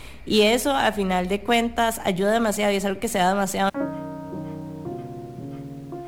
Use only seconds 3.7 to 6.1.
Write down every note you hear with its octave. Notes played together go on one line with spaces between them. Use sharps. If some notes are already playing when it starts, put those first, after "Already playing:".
C#4
F#2 D#3 D#4
F#2 D#3
C#2 B2 F4
D#2 C#3
F4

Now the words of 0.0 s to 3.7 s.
Y eso, a final de cuentas, ayuda demasiado y es algo que se da demasiado